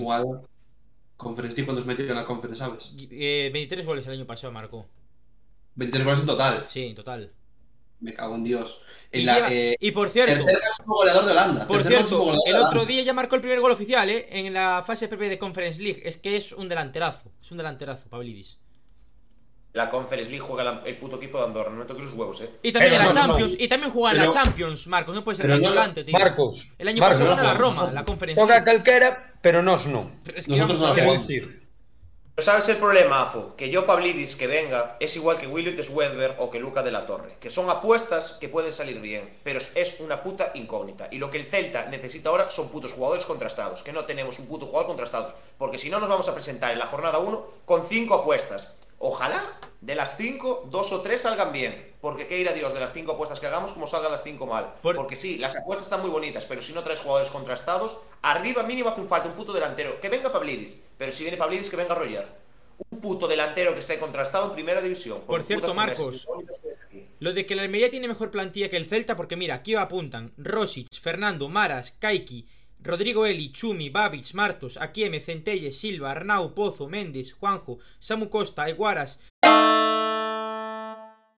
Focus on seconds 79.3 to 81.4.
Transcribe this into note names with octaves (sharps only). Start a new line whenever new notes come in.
A3 D#4 F5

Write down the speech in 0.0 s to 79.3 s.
Un jugador. Conference, ¿y cuántos metió en la Conference, sabes? Eh, 23 goles el año pasado marcó. 23 goles en total. Sí, en total. Me cago en Dios. En Y, la, lleva- eh, y por cierto, tercer máximo goleador de Holanda. por cierto, goleador el otro día ya marcó el primer gol oficial, ¿eh? En la fase previa de Conference League. Es que es un delanterazo. Es un delanterazo, Pavlidis. La Conference League juega el puto equipo de Andorra, no me toques los huevos, eh. Y también Pero en la no, no, Champions. Y también juega en Pero- la Champions, Marcos. No puede ser tan no tío. Marcos, El año Marcos, pasado era la Roma, la Conference League. calquera, pero non. Es que Nosotros vamos no la jugamos. dicir, Pero sabes el problema, Afo, que yo Pavlidis que venga es igual que Williot Swedberg o que Luca de la Torre, que son apuestas que pueden salir bien, pero es una puta incógnita. Y lo que el Celta necesita ahora son putos jugadores contrastados, que no tenemos un puto jugador contrastados, porque si no nos vamos a presentar en la jornada 1 con 5 apuestas. Ojalá de las 5, dos o tres salgan bien, porque que ir a Dios de las 5 apuestas que hagamos como salgan las 5 mal. Por- Porque sí, las apuestas están muy bonitas, pero si no traes jugadores contrastados, arriba mínimo hace un falta un puto delantero. Que venga Pavlidis, pero si viene Pavlidis, que venga Roger. Un puto delantero que esté contrastado en primera división. Por cierto, Marcos. Lo de que la Almería tiene mejor plantilla que el Celta, porque mira, aquí apuntan Rosic, Fernando, Maras, Kaiki, Rodrigo Eli, Chumi, Babic, Martos, Akieme, Centelles, Silva, Arnau, Pozo, Méndez, Juanjo, Samu Costa, Eguaras,